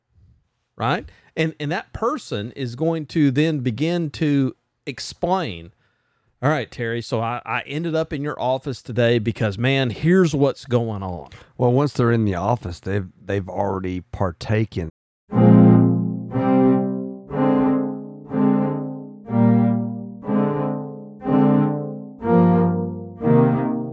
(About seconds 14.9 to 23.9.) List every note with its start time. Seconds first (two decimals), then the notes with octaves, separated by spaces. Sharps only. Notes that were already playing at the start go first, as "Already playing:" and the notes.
15.33 A#2 F3 G#3 C4
16.32 C3 G3 C4
17.30 D3 G#3 C4
18.29 D3 G#3 C4
19.27 A#2 G3 A#3
20.25 D3 G#3 C4
21.24 D3 G#3 C4
22.22 G2 F3 A#3
23.20 C3 D#3 A#3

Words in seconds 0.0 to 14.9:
Right? And and that person is going to then begin to explain. All right, Terry. So I, I ended up in your office today because man, here's what's going on. Well, once they're in the office, they've they've already partaken.